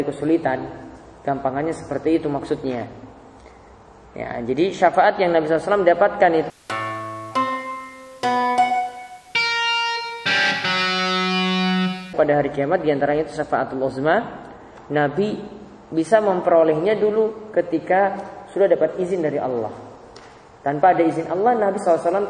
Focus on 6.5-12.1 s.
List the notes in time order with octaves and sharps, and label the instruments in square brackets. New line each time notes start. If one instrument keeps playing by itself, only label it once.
[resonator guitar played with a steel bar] A2
C4
B3
F#5
[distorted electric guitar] A#4
G3 C#4
F#3